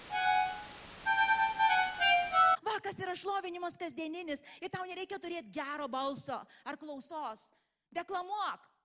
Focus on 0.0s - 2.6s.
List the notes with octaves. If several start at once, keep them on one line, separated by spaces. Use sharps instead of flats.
F#5 G#5
G5 A5
G5 A5
G5 A5
G5 A5
G5 A5
F#5 G#5
F5 G5
E5 F#5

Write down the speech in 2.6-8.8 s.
Va, kas yra šlovinimas kasdieninis ir tau nereikia turėti gero balso ar klausos. Deklamuok.